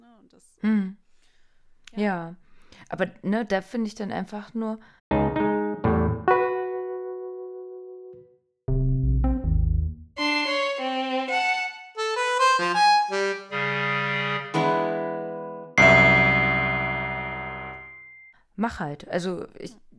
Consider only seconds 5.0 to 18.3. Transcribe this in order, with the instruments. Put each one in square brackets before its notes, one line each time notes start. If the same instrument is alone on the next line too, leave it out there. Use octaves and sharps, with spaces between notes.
[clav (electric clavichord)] C#2 D#4 G#4 A5
G#3 D#4
E2 A2 G3
[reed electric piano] F#4 B4
[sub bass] D1 [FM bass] C3
[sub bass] A#1
[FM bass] C4
[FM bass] G#1 [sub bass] D#2
[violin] D4 C6
C#5
C4
F#5 A5
[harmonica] A4
B4
C5
F3
G#5
G3
[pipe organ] C#3 G3 G#4
[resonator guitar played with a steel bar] E3 G#3 B3 D4 E4
[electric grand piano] C2 F#2 E5 [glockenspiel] C7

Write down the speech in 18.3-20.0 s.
mach halt. Also ich,